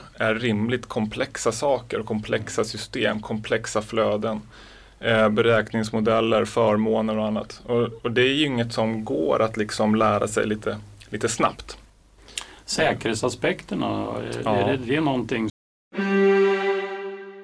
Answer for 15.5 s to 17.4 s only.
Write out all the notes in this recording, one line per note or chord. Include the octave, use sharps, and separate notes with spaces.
G3 G4